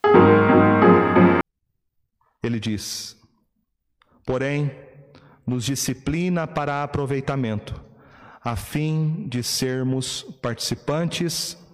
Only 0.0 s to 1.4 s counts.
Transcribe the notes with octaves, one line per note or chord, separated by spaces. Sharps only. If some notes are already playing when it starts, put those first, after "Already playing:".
G#4
G#2 D#3 F#3 A#4
G#2 D#3 F#3
F#2 F3 G#4
F#2 F3